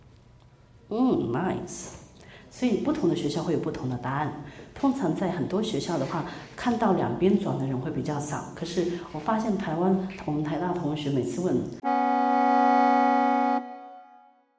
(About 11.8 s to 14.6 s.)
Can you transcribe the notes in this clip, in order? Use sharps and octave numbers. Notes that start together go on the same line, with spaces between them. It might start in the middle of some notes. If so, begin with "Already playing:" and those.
B3 C#4